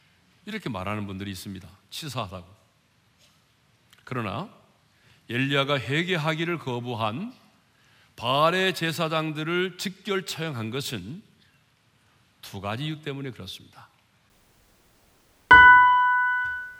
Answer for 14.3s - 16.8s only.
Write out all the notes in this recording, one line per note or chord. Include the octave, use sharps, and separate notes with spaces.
B5 F#6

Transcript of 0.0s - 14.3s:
이렇게 말하는 분들이 있습니다. 치사하다고. 그러나 엘리야가 회개하기를 거부한 바알의 제사장들을 직결 처형한 것은 두 가지 이유 때문에 그렇습니다.